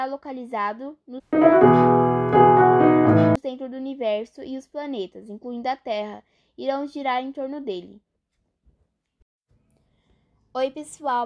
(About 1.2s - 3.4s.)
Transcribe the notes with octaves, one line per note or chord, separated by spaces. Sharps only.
D#4
E4
F#4
E2 B2 G#4
E2 B2 G#4
F#4
D#4
A2 E3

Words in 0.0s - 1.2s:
localizado no